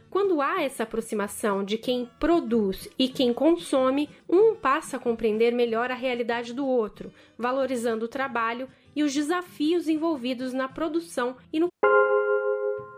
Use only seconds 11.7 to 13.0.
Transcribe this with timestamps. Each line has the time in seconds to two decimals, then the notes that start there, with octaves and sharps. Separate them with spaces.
11.83 G#4 C5 C6 F6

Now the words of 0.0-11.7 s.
quando há essa aproximação de quem produz e quem consome, um passa a compreender melhor a realidade do outro, valorizando o trabalho e os desafios envolvidos na produção e no